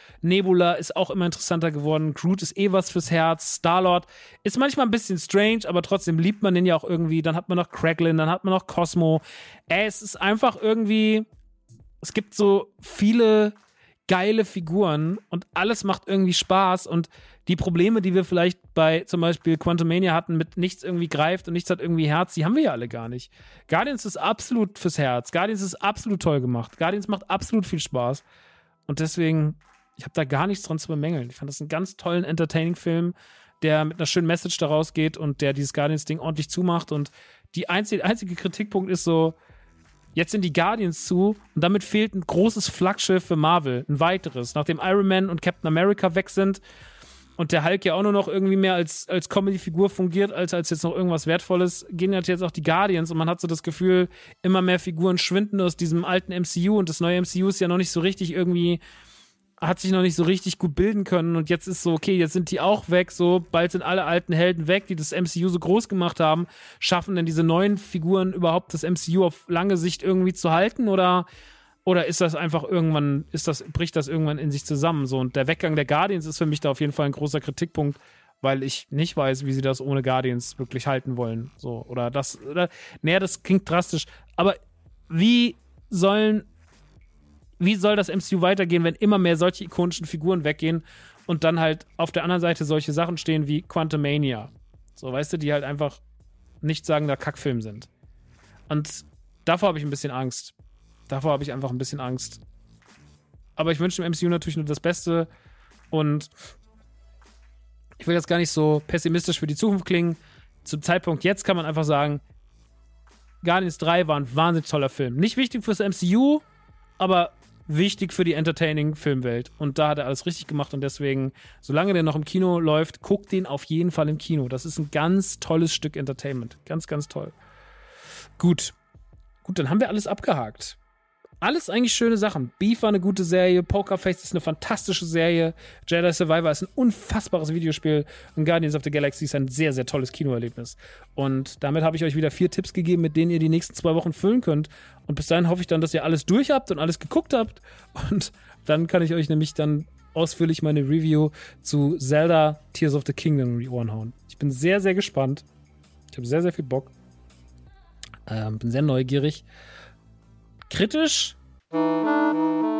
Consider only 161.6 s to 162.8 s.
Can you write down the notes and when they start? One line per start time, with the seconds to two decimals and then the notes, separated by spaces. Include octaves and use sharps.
161.73 E3 D#4
162.02 A3 D4
162.31 E3
162.61 A3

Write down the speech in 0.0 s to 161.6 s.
Nebula ist auch immer interessanter geworden. Groot ist eh was fürs Herz. Star-Lord ist manchmal ein bisschen strange, aber trotzdem liebt man den ja auch irgendwie. Dann hat man noch Cracklin, dann hat man noch Cosmo. Ey, es ist einfach irgendwie, es gibt so viele geile Figuren und alles macht irgendwie Spaß und die Probleme, die wir vielleicht bei zum Beispiel Quantumania hatten, mit nichts irgendwie greift und nichts hat irgendwie Herz, die haben wir ja alle gar nicht. Guardians ist absolut fürs Herz. Guardians ist absolut toll gemacht. Guardians macht absolut viel Spaß. Und deswegen, ich habe da gar nichts dran zu bemängeln. Ich fand das einen ganz tollen, entertaining Film, der mit einer schönen Message daraus geht und der dieses Guardians-Ding ordentlich zumacht. Und die einzige, einzige Kritikpunkt ist so, Jetzt sind die Guardians zu und damit fehlt ein großes Flaggschiff für Marvel, ein weiteres. Nachdem Iron Man und Captain America weg sind und der Hulk ja auch nur noch irgendwie mehr als, als Comedy-Figur fungiert, als als jetzt noch irgendwas Wertvolles, gehen jetzt auch die Guardians und man hat so das Gefühl, immer mehr Figuren schwinden aus diesem alten MCU und das neue MCU ist ja noch nicht so richtig irgendwie hat sich noch nicht so richtig gut bilden können und jetzt ist so, okay, jetzt sind die auch weg, so bald sind alle alten Helden weg, die das MCU so groß gemacht haben. Schaffen denn diese neuen Figuren überhaupt das MCU auf lange Sicht irgendwie zu halten oder oder ist das einfach irgendwann, ist das, bricht das irgendwann in sich zusammen? So, und der Weggang der Guardians ist für mich da auf jeden Fall ein großer Kritikpunkt, weil ich nicht weiß, wie sie das ohne Guardians wirklich halten wollen. So, oder das, oder, naja, das klingt drastisch. Aber wie sollen wie soll das MCU weitergehen, wenn immer mehr solche ikonischen Figuren weggehen und dann halt auf der anderen Seite solche Sachen stehen wie Quantumania. So, weißt du, die halt einfach nicht sagender Kackfilm sind. Und davor habe ich ein bisschen Angst. Davor habe ich einfach ein bisschen Angst. Aber ich wünsche dem MCU natürlich nur das Beste und ich will jetzt gar nicht so pessimistisch für die Zukunft klingen. Zum Zeitpunkt jetzt kann man einfach sagen, Guardians 3 war ein wahnsinnig toller Film. Nicht wichtig fürs MCU, aber wichtig für die entertaining Filmwelt. Und da hat er alles richtig gemacht und deswegen, solange der noch im Kino läuft, guckt den auf jeden Fall im Kino. Das ist ein ganz tolles Stück Entertainment. Ganz, ganz toll. Gut. Gut, dann haben wir alles abgehakt alles eigentlich schöne Sachen. Beef war eine gute Serie, Pokerface ist eine fantastische Serie, Jedi Survivor ist ein unfassbares Videospiel und Guardians of the Galaxy ist ein sehr, sehr tolles Kinoerlebnis. Und damit habe ich euch wieder vier Tipps gegeben, mit denen ihr die nächsten zwei Wochen füllen könnt. Und bis dahin hoffe ich dann, dass ihr alles durch habt und alles geguckt habt. Und dann kann ich euch nämlich dann ausführlich meine Review zu Zelda Tears of the Kingdom um die Ohren hauen. Ich bin sehr, sehr gespannt. Ich habe sehr, sehr viel Bock. Ähm, bin sehr neugierig kritisch,